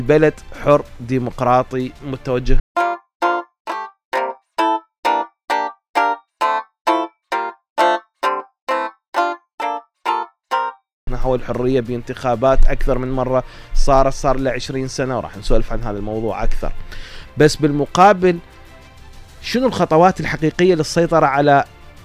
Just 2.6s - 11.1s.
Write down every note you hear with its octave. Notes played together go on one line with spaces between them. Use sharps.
G3 A#3 F4
D3 F3 A#3 F4
A3 E4 G4
C3 G3 A#3
A3 E4 A4
E3 G3 A#3 D4
A#3 D4 G4
A#3 D4 G4 A#4
D3 A3 C4
F3 A3 E4 A4
G3 A#3 F4
F3 A3 D4
D3 G3 C4
E3 A3 C4
G3 D4 F4
A#3 D4 A4
G3 A#3 F4 A4
G3 C4 G4 A#4